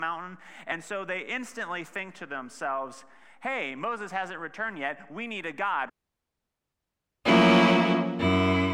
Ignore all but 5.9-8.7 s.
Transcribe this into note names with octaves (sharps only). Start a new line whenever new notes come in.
F3 F#3 A3 A#3 C#4 E4
F#2 E4